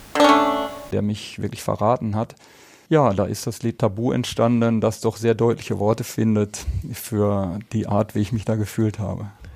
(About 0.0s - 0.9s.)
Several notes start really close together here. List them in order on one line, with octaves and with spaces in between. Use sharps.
D3 D4 C#4 A3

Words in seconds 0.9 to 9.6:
der mich wirklich verraten hat. Ja, da ist das Lied Tabu entstanden, das doch sehr deutliche Worte findet für die Art, wie ich mich da gefühlt habe.